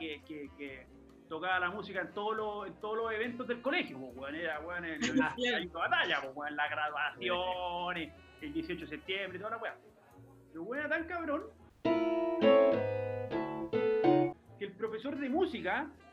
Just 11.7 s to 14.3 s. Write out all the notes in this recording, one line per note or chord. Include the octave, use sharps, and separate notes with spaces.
E4 F4 A#4
C4 C#4 E4 A4 C#5
G#2 B3
D2 E4 A5
B3 A4
C#3 D#4 F4 F#5